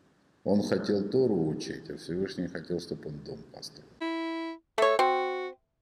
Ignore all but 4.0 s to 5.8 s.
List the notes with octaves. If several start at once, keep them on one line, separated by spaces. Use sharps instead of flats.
E4
A3 A4 C#5
C4 F#4